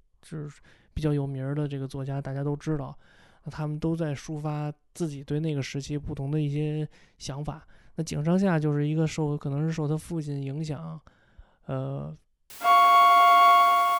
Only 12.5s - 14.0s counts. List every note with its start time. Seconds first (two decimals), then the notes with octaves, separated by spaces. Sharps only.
12.62 F5 C#6